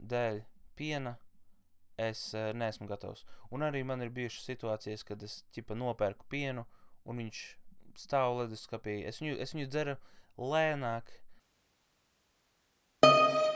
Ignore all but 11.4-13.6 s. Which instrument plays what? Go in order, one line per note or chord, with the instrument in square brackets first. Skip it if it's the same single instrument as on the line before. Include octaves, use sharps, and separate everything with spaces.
[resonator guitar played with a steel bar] D#5